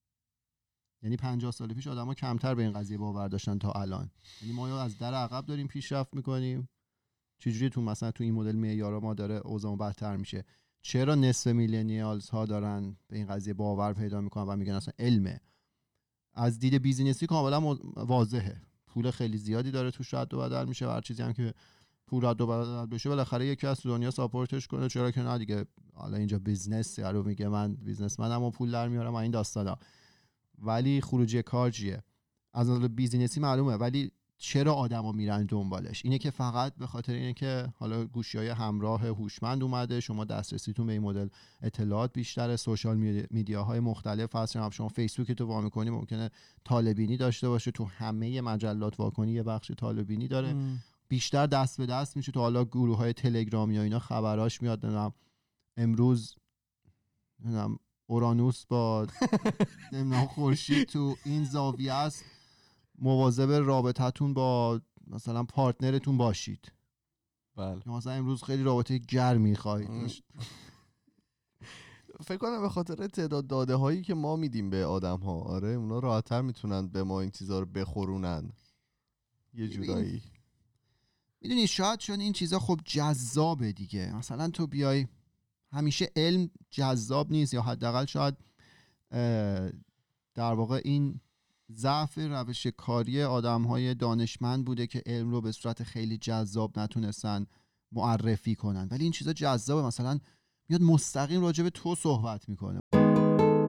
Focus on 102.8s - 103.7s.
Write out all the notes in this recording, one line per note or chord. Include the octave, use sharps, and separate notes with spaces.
D#3 G#3 B3 B4
B4
A4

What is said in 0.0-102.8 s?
یعنی پنجاه سال پیش آدما کمتر به این قضیه باور داشتن تا الان. یعنی ما یا از در عقب داریم پیشرفت می‌کنیم. چجوری تو مثلا تو این مدل معیارا ما داره اوضاع بدتر میشه؟ چرا نصف millennials ها دارن به این قضیه باور پیدا می‌کنن و میگن اصلا علمه؟ از دید business ی کاملا واضحه. پول خیلی زیادی داره توش رد و بدل میشه و هر چیزی هم که پول رد و بدل بشه بالاخره یکی از دنیا support ش کنه. چرا که نه دیگه. حالا اینجا business یارو میگه من businessman م و پول در میارم این داستانا. ولی خروجی کار چیه از نظر business ی معلومه. ولی چرا آدما میرن دنبالش؟ اینه که فقط به خاطر اینه که حالا گوشی های همراه هوشمند اومده شما دسترسیتون به این مدل اطلاعات بیشتره سوشال میدیا- میدیاهای مختلف هست. شما فیسبوک تو وا می‌کنی ممکنه طالبینی داشته باشه. تو همه مجلات واکنی یه بخش طالبینی داره. بیشتر دست به دست میشه تو حالا گروه های تلگرام یا اینا خبراش میاد نمی‌دونم. امروز نمی‌دونم اورانوس با نمی‌دونم خورشید تو این زاویه است. مواظب رابطتون با مثلا پارتنرتون باشید. بله. مثلا امروز خیلی رابطه گرمی خواهید فکر کنم به خاطر تعداد داده هایی که ما میدیم به آدم ها آره اونا راحتتر می‌تونن به ما این چیزا رو بخورونن. یه. جورایی. می‌دونی شاید چون این چیزا خب جذابه دیگه. مثلا تو بیای همیشه علم جذاب نیست یا حداقل شاید در واقع این ضعف روش کاری آدم های دانشمند بوده که علم رو به صورت خیلی جذاب نتونستن معرفی کنن. ولی این چیزا جذابه. مثلا میاد مستقیم راجع به تو صحبت می‌کنه.